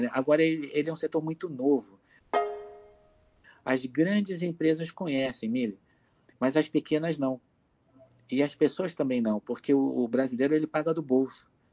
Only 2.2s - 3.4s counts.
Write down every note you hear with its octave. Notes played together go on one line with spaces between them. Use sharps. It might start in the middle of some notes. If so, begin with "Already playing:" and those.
G#4 D#5 F5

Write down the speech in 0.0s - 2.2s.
Né? Agora, ele, ele, é um setor muito novo.